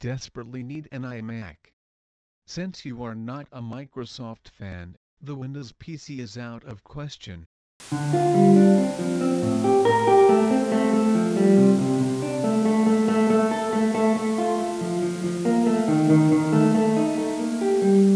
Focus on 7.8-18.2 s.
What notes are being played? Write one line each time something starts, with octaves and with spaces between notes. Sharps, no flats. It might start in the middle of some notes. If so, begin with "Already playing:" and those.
D3
F4
G3
D4
C4
F3
C4
A2
G4
A#4
G4
A3
C4
A3
A3
F3
G3
C3
C3
C3
D4
A3
A3
A3
A3
A3
A4
A3
A3
A3
F4
A3
F3
F3
F3
A#3
A3
D#3
D#3
D#3
A3
A3
D#4
A3
A#3
G4
G3